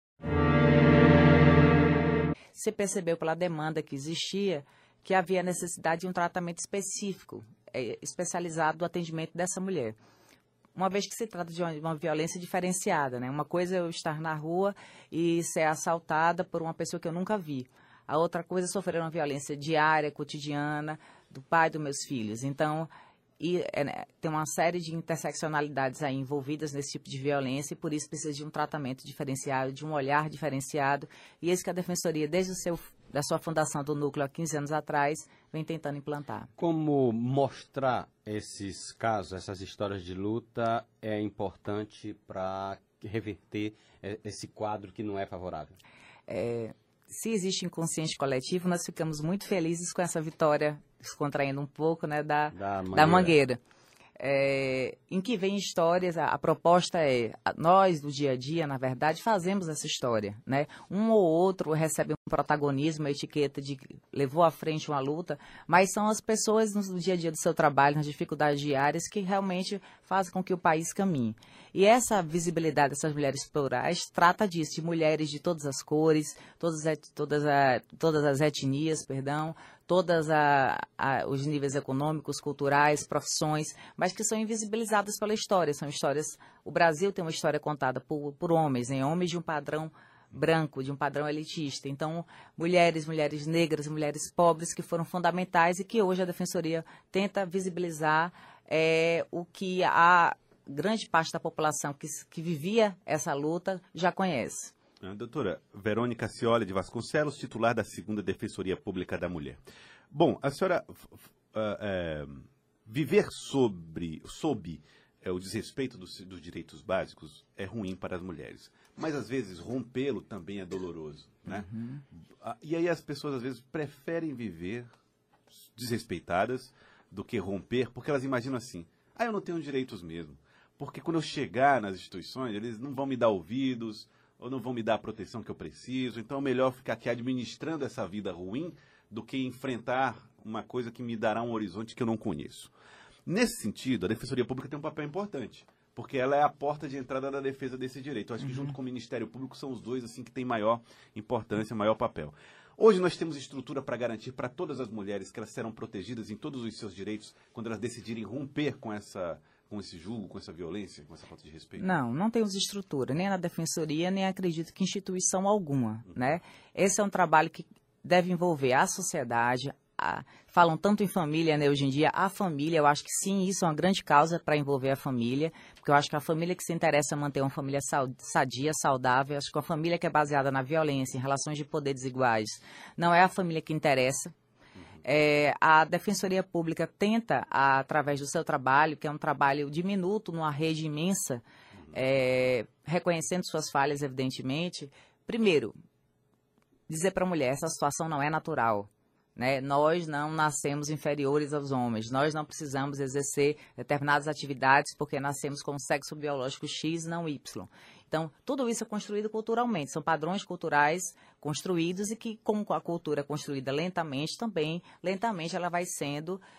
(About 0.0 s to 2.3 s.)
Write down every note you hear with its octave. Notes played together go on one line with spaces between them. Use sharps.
E2 D3 A#3